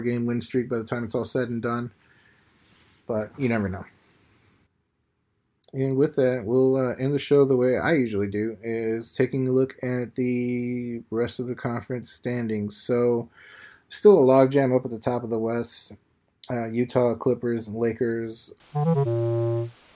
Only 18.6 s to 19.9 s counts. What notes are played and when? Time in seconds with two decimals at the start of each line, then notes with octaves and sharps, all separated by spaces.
18.75 D3
18.85 E3
18.95 C#3
19.05 A#2